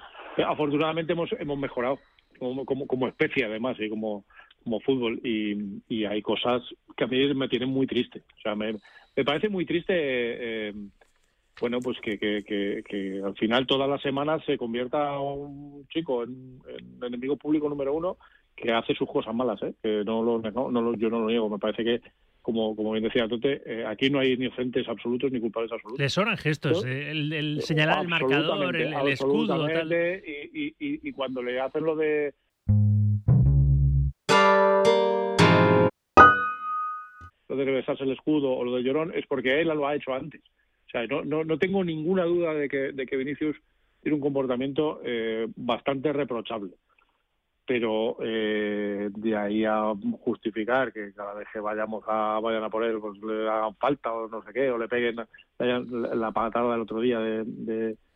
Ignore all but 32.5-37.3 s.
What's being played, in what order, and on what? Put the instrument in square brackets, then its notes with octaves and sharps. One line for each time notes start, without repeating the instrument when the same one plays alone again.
[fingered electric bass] G#2
B2 D3 F3 F#3
C2 C#3
[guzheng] G3 A4 B4 D5 F5
A#3
G#2 B2 E3 F3 C4
[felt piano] D#6 F#6